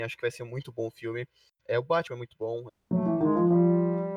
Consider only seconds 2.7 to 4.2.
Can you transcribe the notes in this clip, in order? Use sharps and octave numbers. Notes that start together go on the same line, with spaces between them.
F#3 A3
E3
D#3 G#3
F3
F3 G3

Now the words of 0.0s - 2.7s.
Acho que vai ser um muito bom filme. É, o Batman é muito bom.